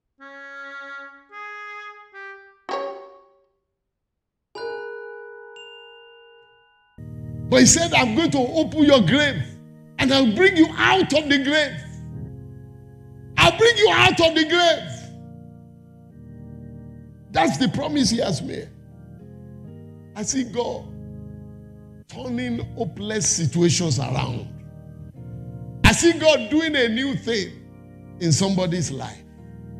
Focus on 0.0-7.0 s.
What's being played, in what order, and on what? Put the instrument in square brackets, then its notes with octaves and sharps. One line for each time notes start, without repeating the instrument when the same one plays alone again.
[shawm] C#4
G#4
G4
[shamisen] F#4 G4 C#5
[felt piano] G#4 A#4 [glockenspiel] G#5 B5 F#6
[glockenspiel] F7